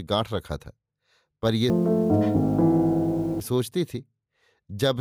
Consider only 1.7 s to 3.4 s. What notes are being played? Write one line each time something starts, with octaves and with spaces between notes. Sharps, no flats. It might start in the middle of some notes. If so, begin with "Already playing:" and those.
Already playing: F3 A3
A3
G#2
G#1
E3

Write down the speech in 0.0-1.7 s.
गांठ रखा था, पर यह